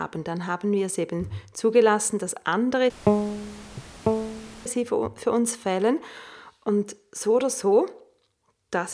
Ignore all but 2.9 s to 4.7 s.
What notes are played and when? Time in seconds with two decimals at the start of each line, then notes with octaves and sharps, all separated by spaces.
3.07 G#3
4.06 A3